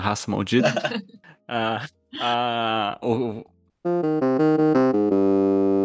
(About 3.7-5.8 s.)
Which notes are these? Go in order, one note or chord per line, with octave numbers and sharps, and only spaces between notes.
F3
D#3
C3
D#3
D#3
C3
G#2
G2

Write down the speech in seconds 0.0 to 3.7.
raça maldita, a, a, o,